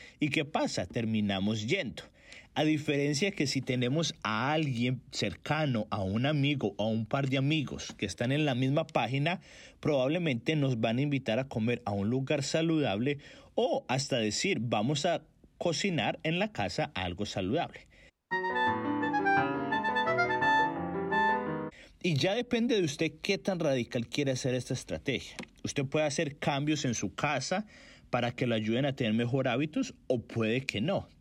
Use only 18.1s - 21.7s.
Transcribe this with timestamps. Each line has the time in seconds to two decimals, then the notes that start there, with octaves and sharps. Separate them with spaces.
18.31 F#3 A#5
18.43 A#5
18.50 B3 A5
18.67 A2
18.85 D4
19.01 E3 A5
19.13 G#5
19.19 G3
19.26 G5
19.37 C#3
19.54 A#3
19.72 G#3 A5
19.84 A5
19.88 B3
19.95 A5
20.06 B2 E5
20.18 F5
20.24 D#4
20.29 A5
20.41 C#3 A5
20.59 E3
20.76 F2
20.94 G3
21.11 G#3 A5
21.29 B3
21.46 D#3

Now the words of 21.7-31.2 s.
Y ya depende de usted qué tan radical quiere hacer esta estrategia. Usted puede hacer cambios en su casa para que lo ayuden a tener mejor hábitos o puede que no.